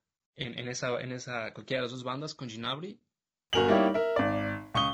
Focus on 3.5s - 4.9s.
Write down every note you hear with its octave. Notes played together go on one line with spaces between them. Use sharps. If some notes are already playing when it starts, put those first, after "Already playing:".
G1 F#4 A#4 G#5 F7 F#7
G3 A#3 D#4 E4 G4 C#5
A#4 E5
G#1 D5
C#2 C#6 D#6 G7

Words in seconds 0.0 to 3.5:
en, en, esa, en esa, cualquiera de las dos bandas con Ginabri